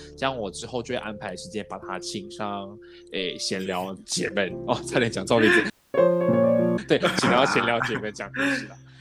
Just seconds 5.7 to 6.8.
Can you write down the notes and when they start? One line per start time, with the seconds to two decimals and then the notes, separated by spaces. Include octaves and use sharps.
5.94 C#5
5.97 F3 C5
6.20 C#5
6.28 A#2
6.33 C#5
6.44 D5
6.58 F3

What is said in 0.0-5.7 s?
这样我之后就会安排时间把他请上诶闲聊姐妹哦，差点讲错名字。